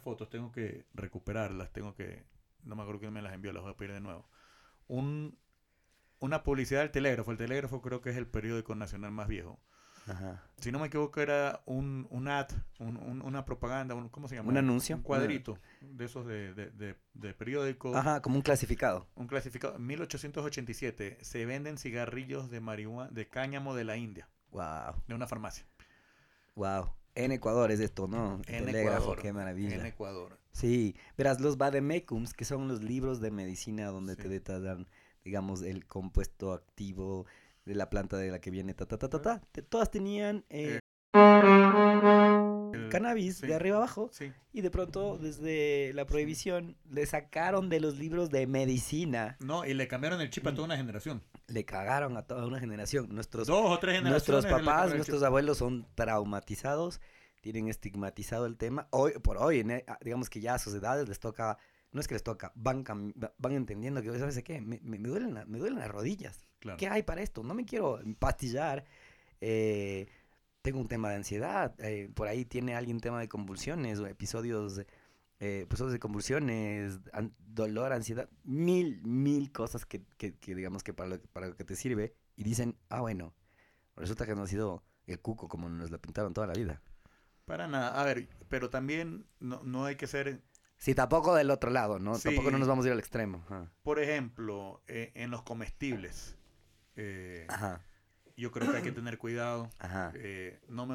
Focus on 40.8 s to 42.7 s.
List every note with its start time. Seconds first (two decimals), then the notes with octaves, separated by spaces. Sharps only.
41.14 G#3
41.44 G3
41.73 G#3
42.03 G#3